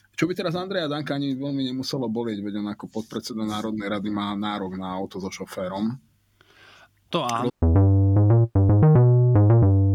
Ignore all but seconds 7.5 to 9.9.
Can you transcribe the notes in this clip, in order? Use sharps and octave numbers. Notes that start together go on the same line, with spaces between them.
E2
G2
G#2
A#2
G2
G#2
D#3
B2
G#2
A#2
G2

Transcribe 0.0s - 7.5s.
Čo by teraz Andreja Danka ani veľmi nemuselo bolieť, veď on ako podpredseda Národnej rady má nárok na auto so šoférom. To áno.